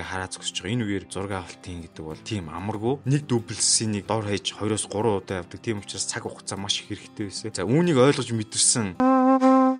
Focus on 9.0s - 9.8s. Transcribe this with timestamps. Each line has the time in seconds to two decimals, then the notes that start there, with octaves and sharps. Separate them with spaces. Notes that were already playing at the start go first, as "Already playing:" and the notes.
Already playing: C4
9.40 C4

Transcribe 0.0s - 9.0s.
ингээ хараа зогсож байгаа. Энэ үеэр зураг авалтын гэдэг бол тийм амаргүй. Нэг дублсэнийг дор хаяж 2-оос 3 удаа явдаг. Тийм учраас цаг хугацаа маш их хэрэгтэй байсан. За үүнийг ойлгож мэдэрсэн